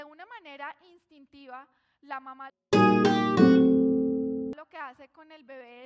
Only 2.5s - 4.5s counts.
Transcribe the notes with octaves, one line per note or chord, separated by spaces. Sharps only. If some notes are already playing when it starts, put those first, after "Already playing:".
A#2 G3 A#3 D#4 F#4 G#4
G4
F#3 A3 C4 F#4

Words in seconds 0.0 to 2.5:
una manera instintiva, la mamá